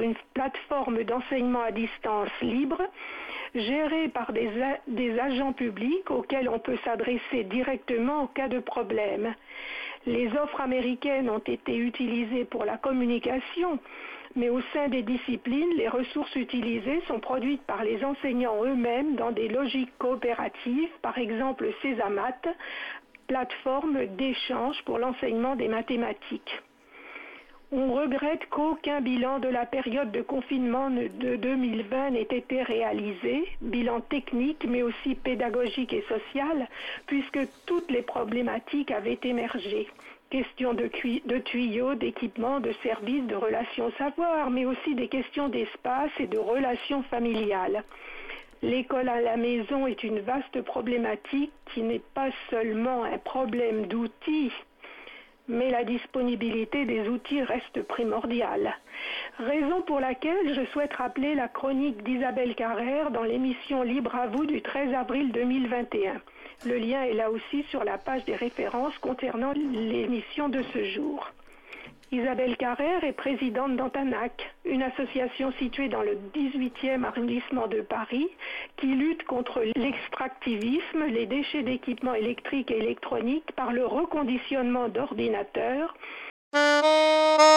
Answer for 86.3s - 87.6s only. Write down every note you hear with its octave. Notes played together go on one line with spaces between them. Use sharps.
D4
D#4
D#4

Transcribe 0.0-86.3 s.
une plateforme d'enseignement à distance libre, gérée par des, agents publics auxquels on peut s'adresser directement en cas de problème. Les offres américaines ont été utilisées pour la communication, mais au sein des disciplines, les ressources utilisées sont produites par les enseignants eux-mêmes dans des logiques coopératives, par exemple Césamat, plateforme d'échange pour l'enseignement des mathématiques. On regrette qu'aucun bilan de la période de confinement de 2020 n'ait été réalisé, bilan technique mais aussi pédagogique et social, puisque toutes les problématiques avaient émergé. Questions de, de tuyaux, d'équipements, de services, de relations savoir, mais aussi des questions d'espace et de relations familiales. L'école à la maison est une vaste problématique qui n'est pas seulement un problème d'outils, mais la disponibilité des outils reste primordiale. Raison pour laquelle je souhaite rappeler la chronique d'Isabelle Carrère dans l'émission Libre à vous du 13 avril 2021. Le lien est là aussi sur la page des références concernant l'émission de ce jour. Isabelle Carrère est présidente d'Antanac, une association située dans le 18e arrondissement de Paris qui lutte contre l'extractivisme, les déchets d'équipements électriques et électroniques par le reconditionnement d'ordinateurs